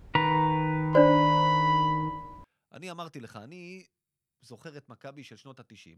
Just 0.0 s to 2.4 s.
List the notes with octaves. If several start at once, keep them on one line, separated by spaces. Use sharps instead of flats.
D#3 B4 A#5
D4 C5 D5 B5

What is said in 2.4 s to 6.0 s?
אני אמרתי לך, אני זוכר את מכבי של שנות ה-90.